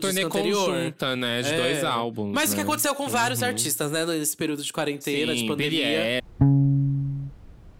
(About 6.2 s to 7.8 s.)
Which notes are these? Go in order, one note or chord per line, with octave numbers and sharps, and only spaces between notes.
C#3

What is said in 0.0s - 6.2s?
do turnê disco anterior. conjunta, né? De É. dois álbuns. Mas o que né? aconteceu com vários artistas, né? Nesse período de quarentena, de Sim, Billie pandemia.